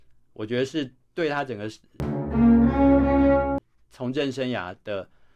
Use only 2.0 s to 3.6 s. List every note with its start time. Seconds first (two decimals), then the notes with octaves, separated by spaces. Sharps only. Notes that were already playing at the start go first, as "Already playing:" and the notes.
Already playing: D2 C#3
2.30 C#2 C#3 A#3
2.65 C#4
3.00 C#4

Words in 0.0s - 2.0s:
我觉得是对他整个